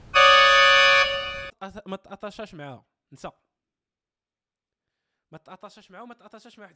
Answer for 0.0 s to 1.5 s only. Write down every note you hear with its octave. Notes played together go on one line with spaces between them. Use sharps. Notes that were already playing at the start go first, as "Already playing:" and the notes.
C#5 D5 F#5 D#6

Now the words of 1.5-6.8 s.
ما تاتاشاش معاها. نسى. ما تاتاشاش معاه وما تاتاشاش مع واحد.